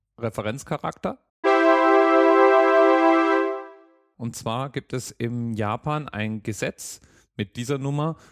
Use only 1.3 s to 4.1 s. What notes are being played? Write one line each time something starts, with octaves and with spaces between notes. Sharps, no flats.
E4 G4 C5 E5